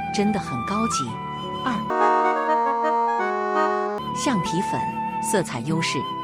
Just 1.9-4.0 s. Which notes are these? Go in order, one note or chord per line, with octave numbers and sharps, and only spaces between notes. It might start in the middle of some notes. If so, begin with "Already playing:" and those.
Already playing: A#3 D#4 F#4
G#4 G#5
F#4 F#5
C#5
D#4 D#5
C#4 C#5
D#4 D#5
G#5
G#3 F#4 F#5
D#4 D#5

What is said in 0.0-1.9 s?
真的很高级。二